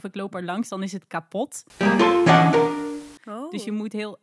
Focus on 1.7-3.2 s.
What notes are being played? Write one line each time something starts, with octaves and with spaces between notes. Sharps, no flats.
G3 G#3 A#3
F4 A4 C6
E3 C#4 D4 D#5 F5 F#5
D4 A#4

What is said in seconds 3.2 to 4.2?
Oh. Dus je moet heel